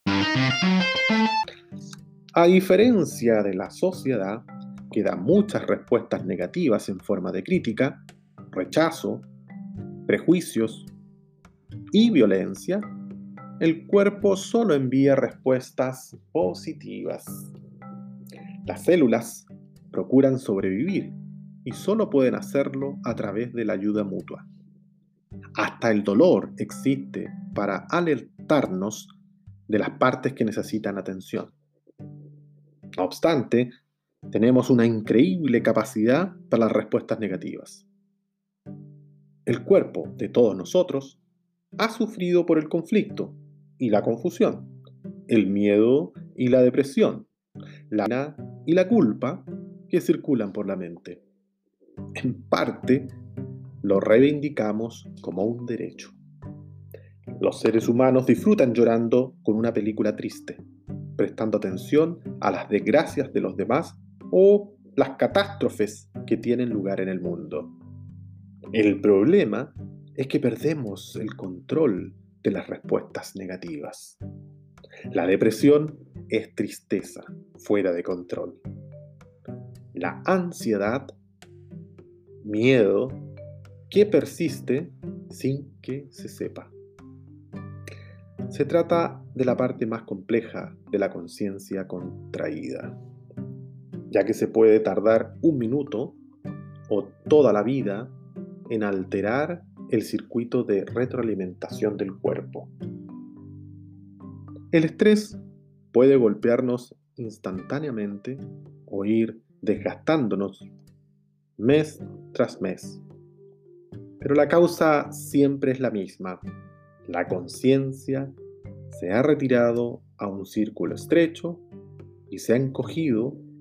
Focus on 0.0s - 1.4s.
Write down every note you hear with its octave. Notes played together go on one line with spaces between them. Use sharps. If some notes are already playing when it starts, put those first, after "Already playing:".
G2
D#4
C3
F5
F#3
C5
C5
A3
A5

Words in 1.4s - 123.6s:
A diferencia de la sociedad, que da muchas respuestas negativas en forma de crítica, rechazo, prejuicios y violencia, el cuerpo solo envía respuestas positivas. Las células procuran sobrevivir y solo pueden hacerlo a través de la ayuda mutua. Hasta el dolor existe para alertarnos de las partes que necesitan atención. No obstante, tenemos una increíble capacidad para las respuestas negativas. El cuerpo de todos nosotros ha sufrido por el conflicto y la confusión, el miedo y la depresión, la pena y la culpa que circulan por la mente. En parte, lo reivindicamos como un derecho. Los seres humanos disfrutan llorando con una película triste, prestando atención a las desgracias de los demás o las catástrofes que tienen lugar en el mundo. El problema es que perdemos el control de las respuestas negativas. La depresión es tristeza fuera de control. La ansiedad, miedo, que persiste sin que se sepa. Se trata de la parte más compleja de la conciencia contraída, ya que se puede tardar un minuto o toda la vida en alterar el circuito de retroalimentación del cuerpo. El estrés puede golpearnos instantáneamente o ir desgastándonos mes tras mes. Pero la causa siempre es la misma. La conciencia se ha retirado a un círculo estrecho y se ha encogido